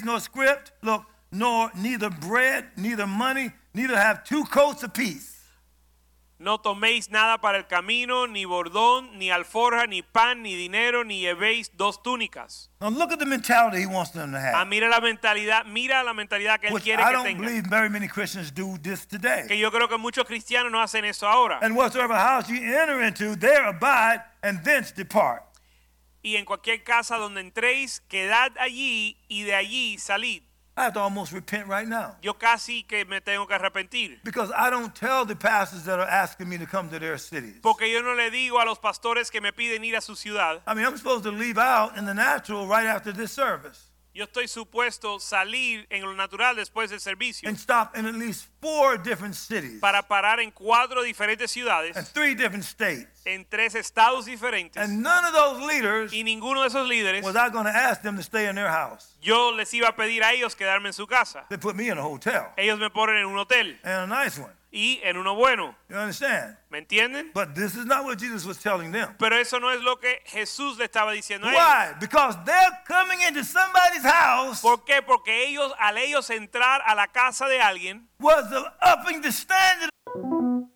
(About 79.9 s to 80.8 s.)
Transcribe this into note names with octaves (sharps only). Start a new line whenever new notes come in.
B4
F#3
C4
E4
B3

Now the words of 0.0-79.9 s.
nor script, look, nor neither bread, neither money, neither have two coats apiece. No toméis nada para el camino, ni bordón, ni alforja, ni pan, ni dinero, ni llevéis dos túnicas. Now look at the mentality he wants them to Ah, have. mira la mentalidad, mira la mentalidad que él Which quiere I que don't tengan. believe very many Christians do this today. Que yo creo que muchos cristianos no hacen eso ahora. And whatsoever house you enter into, there abide, and thence depart. Y en cualquier casa donde entréis, quedad allí y de allí salid. I have to almost repent right now. Yo casi que me tengo que arrepentir. Because I don't tell the pastors that are asking me to come to their cities. Porque yo no le digo a los pastores que me piden ir a su ciudad. I mean, I'm supposed to leave out in the natural right after this service Yo estoy supuesto salir en lo natural después del servicio and stop in at least four different cities para parar en cuatro diferentes and ciudades, three different states. en tres estados diferentes. And none of those leaders Y ninguno de esos líderes, was I going to ask them to stay in their house. yo les iba a pedir a ellos quedarme en su casa. They put me in a hotel Ellos me ponen en un hotel and a nice one. Y en uno bueno. You understand? ¿Me entienden? But this is not what Jesus was telling them. Pero eso no es lo que Jesús le estaba diciendo a ellos. Why? Because they're coming into somebody's house ¿Por qué? Porque ellos, al ellos entrar a la casa de alguien, was the upping the standard